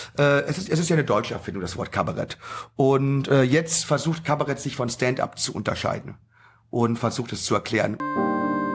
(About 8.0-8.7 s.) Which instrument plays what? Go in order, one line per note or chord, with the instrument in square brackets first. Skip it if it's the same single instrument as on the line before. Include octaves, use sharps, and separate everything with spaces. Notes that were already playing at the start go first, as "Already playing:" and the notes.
Already playing: [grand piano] D3 [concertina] C5
[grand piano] G3 A#3 D#4 G4
D3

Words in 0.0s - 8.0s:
Äh, es, ist, es ist ja eine deutsche Erfindung, das Wort Kabarett. Und äh, jetzt versucht Kabarett sich von Stand-up zu unterscheiden und versucht es zu erklären.